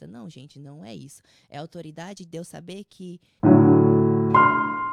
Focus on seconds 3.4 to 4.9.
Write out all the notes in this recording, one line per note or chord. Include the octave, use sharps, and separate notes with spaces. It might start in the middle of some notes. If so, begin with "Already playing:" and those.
A2 D3 F#3
C6 F6